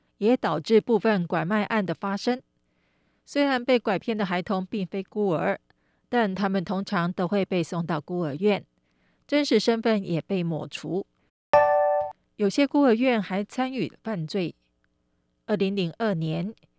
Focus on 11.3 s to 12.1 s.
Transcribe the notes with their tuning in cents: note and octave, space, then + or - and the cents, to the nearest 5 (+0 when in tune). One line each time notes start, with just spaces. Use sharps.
D5 +0 F#5 +40 A5 -5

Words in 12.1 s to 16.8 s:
有些孤儿院还参与犯罪。二零零二年，